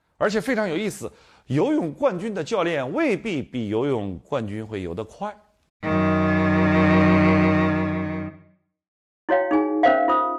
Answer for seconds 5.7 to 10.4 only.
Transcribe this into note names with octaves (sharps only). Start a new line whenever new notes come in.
F#2 D#3
E4 F#4 C#5 F5 G5
D#4 G#4 G#5
C#4 A#4 C5 E5 F5
F4 C5 D#6